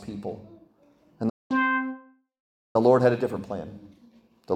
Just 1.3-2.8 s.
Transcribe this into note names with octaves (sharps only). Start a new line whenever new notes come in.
C4 C5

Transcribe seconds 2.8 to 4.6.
the Lord had a different plan. The